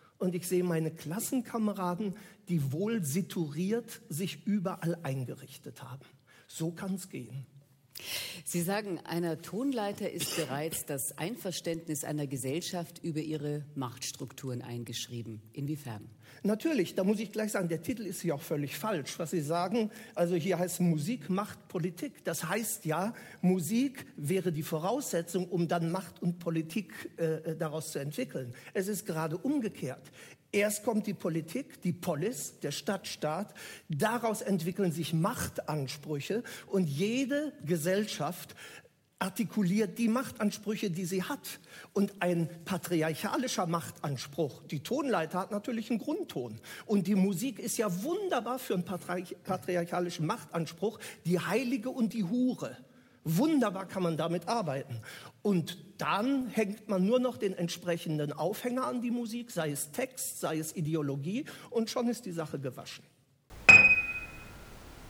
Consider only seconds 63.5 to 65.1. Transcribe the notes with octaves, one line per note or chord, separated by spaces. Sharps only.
D#7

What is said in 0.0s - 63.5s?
und ich sehe meine Klassenkameraden, die wohl situiert sich überall eingerichtet haben. So kann es gehen. Sie sagen, einer Tonleiter ist bereits das Einverständnis einer Gesellschaft über ihre Machtstrukturen eingeschrieben. Inwiefern? Natürlich, da muss ich gleich sagen, der Titel ist ja auch völlig falsch. Was Sie sagen, also hier heißt Musik macht Politik. Das heißt ja, Musik wäre die Voraussetzung, um dann Macht und Politik äh, daraus zu entwickeln. Es ist gerade umgekehrt. Erst kommt die Politik, die Polis, der Stadtstaat. Daraus entwickeln sich Machtansprüche und jede Gesellschaft artikuliert die Machtansprüche, die sie hat. Und ein patriarchalischer Machtanspruch, die Tonleiter hat natürlich einen Grundton. Und die Musik ist ja wunderbar für einen patriarchalischen Machtanspruch, die Heilige und die Hure. Wunderbar kann man damit arbeiten. Und dann hängt man nur noch den entsprechenden Aufhänger an die Musik, sei es Text, sei es Ideologie, und schon ist die Sache gewaschen.